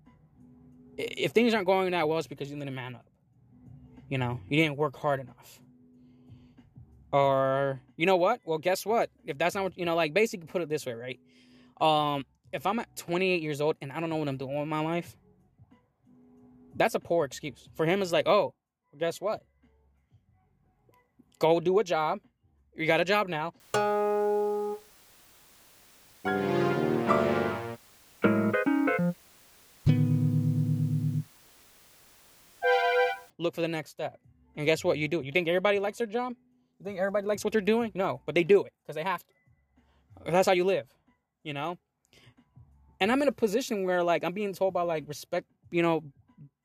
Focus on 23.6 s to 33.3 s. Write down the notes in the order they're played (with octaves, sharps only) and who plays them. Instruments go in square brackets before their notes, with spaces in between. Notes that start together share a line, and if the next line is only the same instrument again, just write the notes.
[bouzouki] G#3
[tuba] G2 [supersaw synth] C#3 F3 F4 [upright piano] F#5 F6 G#6
[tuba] D#2 [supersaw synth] A#2
[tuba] D2 [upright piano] G2 E5 D6
[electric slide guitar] A2 F#3 G#3 E4 A#4
G#4 B4 C5 D#5
C#4 D#4
A4 B4 C5 F5
F3
[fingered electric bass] A2 D3 D#3 B3
[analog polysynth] B4 F5 G5